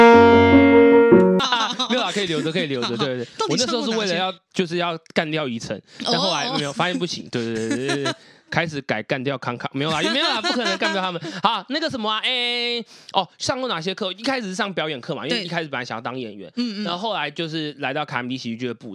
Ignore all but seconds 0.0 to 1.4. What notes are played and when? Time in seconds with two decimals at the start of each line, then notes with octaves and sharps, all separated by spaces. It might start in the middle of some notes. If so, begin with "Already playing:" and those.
Already playing: A#3
0.13 F#2
0.33 F#2
0.52 C#4
0.72 A#4
0.92 A#4
1.11 F#3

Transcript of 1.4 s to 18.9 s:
没有啊，可以留着，可以留着。对对对，我那时候是为了要，就是要干掉一层，但后来没有发现不行。对对对对对。开始改干掉康康。没有啦， 也没有啦，不可能干掉他们。好，那个什么啊，哎、欸，哦，上过哪些课？一开始是上表演课嘛，因为一开始本来想要当演员，嗯嗯，然后后来就是来到卡米蒂喜剧俱乐部。